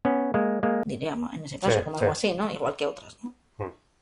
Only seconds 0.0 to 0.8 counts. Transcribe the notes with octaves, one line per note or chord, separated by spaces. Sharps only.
B3 C#4
G#3 A#3
G#3 A#3